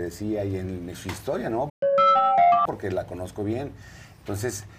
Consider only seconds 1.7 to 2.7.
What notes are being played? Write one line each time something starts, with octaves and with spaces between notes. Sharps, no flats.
C#5
E6
G5
F5
D6